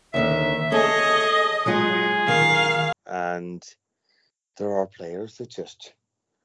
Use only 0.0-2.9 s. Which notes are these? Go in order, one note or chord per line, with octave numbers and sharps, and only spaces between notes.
D#2 D3 D#3 E5
G#4 A4 C#5 D#5
F#3 G#3 F4 G#4
D#3 F5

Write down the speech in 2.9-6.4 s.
And there are players that just